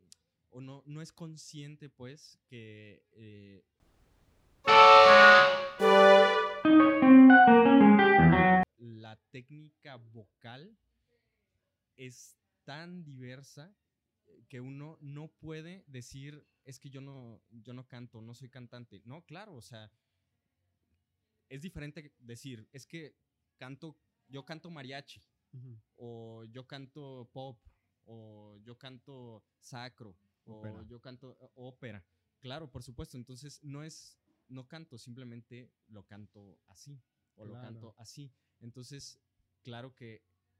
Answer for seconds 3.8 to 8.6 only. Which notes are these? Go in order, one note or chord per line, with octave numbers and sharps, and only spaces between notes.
F#4 A4 C#5 D5
G#3
G3 A4 B4 D5
D#4
C#5
C4
F#5
A#3
C#4
G#3
G4
E2
F#3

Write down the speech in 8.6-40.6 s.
la técnica vocal es tan diversa que uno no puede decir es que yo no, yo no canto, no soy cantante. No, claro, o sea, es diferente decir, es que canto, yo canto mariachi, o yo canto pop, o yo canto sacro, o yo canto ópera. Claro, por supuesto. Entonces, no es, no canto, simplemente lo canto así, o lo canto así. Entonces, claro que